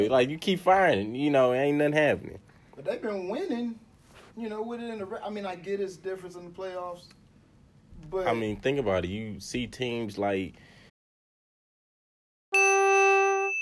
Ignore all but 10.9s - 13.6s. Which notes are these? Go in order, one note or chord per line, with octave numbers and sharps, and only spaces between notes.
G4 E7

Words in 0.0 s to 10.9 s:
it. Like you keep firing, you know, ain't nothing happening. But they've been winning, you know, with it in the. I mean, I get it's difference in the playoffs, but I mean, think about it. You see teams like